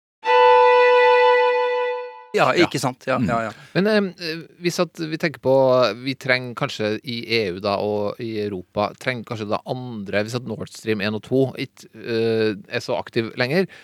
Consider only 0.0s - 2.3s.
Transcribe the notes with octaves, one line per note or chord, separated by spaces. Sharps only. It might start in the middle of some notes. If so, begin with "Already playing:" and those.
B4 A5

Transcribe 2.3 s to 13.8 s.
ja, ikke sant. Ja, ja, ja. Men eh, hvis at vi tenker på Vi trenger kanskje i EU da, og i Europa trenger kanskje da andre Hvis at Nord Stream 1 og 2 ikke uh, er så aktiv lenger,